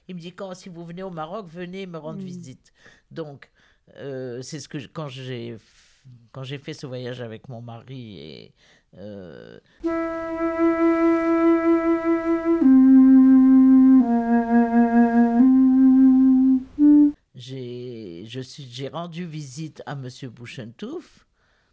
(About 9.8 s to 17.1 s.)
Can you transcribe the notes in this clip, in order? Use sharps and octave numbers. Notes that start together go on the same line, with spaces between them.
E4
C4
A#3
C4
D4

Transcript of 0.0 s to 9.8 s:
Il me dit quand si vous venez au Maroc, venez me rendre visite. Donc, euh, c'est ce que je- quand j'ai quand j'ai fait ce voyage avec mon mari et euh,